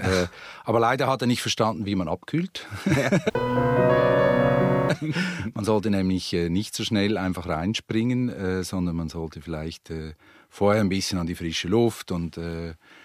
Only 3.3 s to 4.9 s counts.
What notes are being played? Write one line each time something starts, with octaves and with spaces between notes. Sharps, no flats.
B2 B4
C#2 C5
F#3 D#5
C#5
C#2 D5
B2 C#5
C#2
F#3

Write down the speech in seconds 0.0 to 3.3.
Äh, aber leider hat er nicht verstanden, wie man abkühlt.